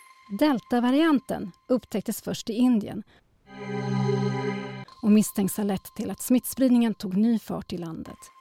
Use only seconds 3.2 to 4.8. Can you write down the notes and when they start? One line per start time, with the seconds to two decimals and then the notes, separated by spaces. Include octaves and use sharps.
3.43 C3 G3 G#4 G5 B5 C7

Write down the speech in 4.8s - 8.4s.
och misstänks ha lett till att smittspridningen tog ny fart i landet.